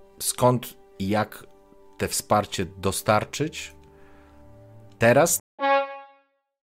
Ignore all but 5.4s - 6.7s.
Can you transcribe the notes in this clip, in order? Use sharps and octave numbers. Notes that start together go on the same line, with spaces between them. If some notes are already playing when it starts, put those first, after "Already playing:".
C#4